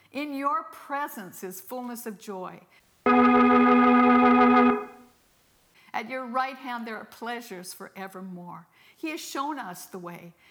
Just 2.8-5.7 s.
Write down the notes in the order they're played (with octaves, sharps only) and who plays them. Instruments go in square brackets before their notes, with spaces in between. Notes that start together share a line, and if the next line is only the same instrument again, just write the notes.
[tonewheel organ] B3 G#4